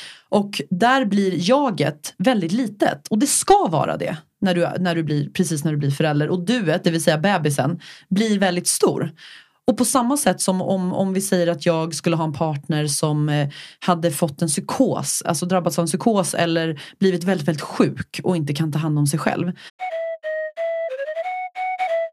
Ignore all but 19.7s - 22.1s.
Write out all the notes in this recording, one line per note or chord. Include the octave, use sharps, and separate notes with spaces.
F#5
E5
D#5
E5
C5
C#5
D#5
E5
F#5
F#5
F#5
E5